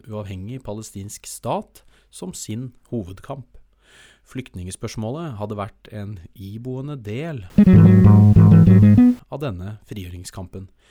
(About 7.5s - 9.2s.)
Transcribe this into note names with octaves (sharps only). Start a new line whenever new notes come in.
G#3
F#3
G#2 E3
F#3
G#2
G#2 E3
E3
G#2 F#3
G#3
B3